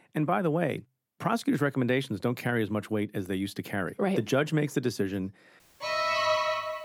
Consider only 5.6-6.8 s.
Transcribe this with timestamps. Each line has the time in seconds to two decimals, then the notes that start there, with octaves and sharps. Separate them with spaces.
5.83 D#5 E5 B5 C#6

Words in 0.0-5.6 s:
And by the way, prosecutors' recommendations don't carry as much weight as they used to carry. Right. The judge makes the decision.